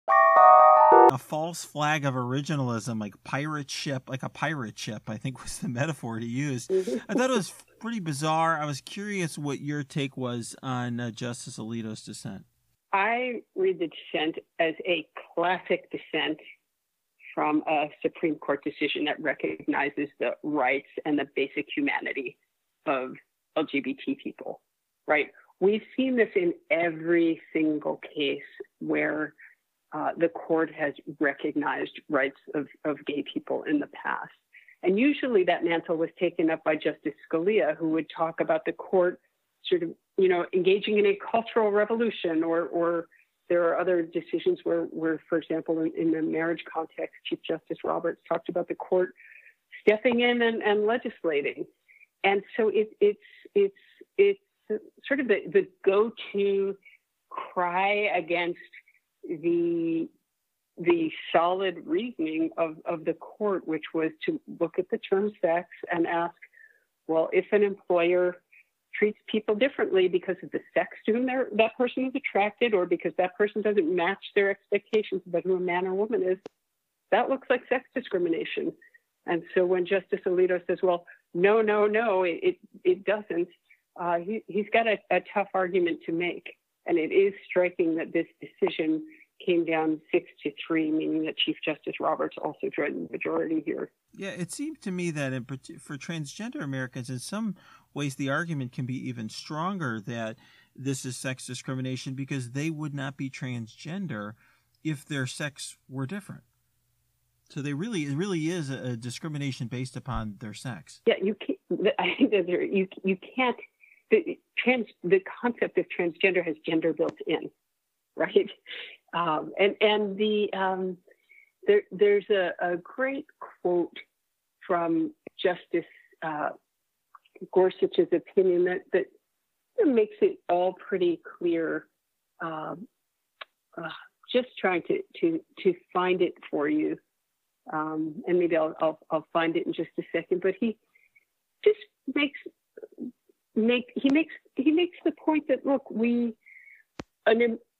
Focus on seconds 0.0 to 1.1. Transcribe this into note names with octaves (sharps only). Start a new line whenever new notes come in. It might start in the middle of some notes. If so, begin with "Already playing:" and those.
E5 G5 C#6 D6 A#6
D#5 F#5 A#5 C#6 D#6
D#5 G5
A5 A#5
F4 G4 A#4 B4 F#5